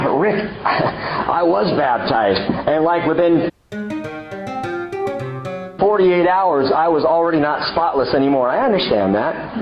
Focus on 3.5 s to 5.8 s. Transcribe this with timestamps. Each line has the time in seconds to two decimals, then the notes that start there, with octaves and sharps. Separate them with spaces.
3.72 G#3
3.90 D#4
4.04 D#3
4.31 G3
4.47 C4
4.63 F3
4.92 G4
5.07 C#4
5.19 C3
5.45 F#3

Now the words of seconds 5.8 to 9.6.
48 hours, I was already not spotless anymore. I understand that.